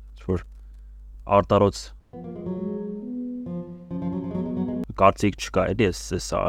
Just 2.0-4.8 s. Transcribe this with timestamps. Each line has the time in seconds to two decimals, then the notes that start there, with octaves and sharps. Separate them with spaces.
2.13 F3 B3
2.24 A#3
2.36 G#3
2.46 F#3
2.58 G#3
3.02 B3
3.46 F3
3.91 F3 C#4
4.02 F3
4.13 F#3
4.24 F3
4.31 G#3
4.34 F#3 B3
4.46 G#3
4.57 F#3
4.68 G#3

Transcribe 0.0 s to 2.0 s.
որ արտարոց